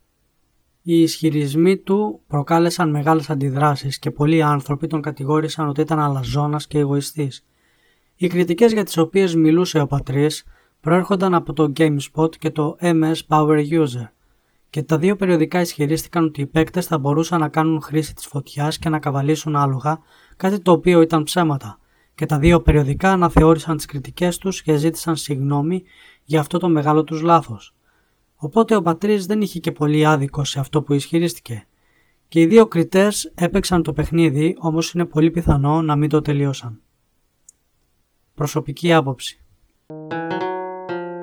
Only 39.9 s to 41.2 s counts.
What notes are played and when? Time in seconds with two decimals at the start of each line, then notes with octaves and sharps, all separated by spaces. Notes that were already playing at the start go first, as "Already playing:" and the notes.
Already playing: D#3
40.11 E3
40.31 F#3
40.41 F#3
40.89 F3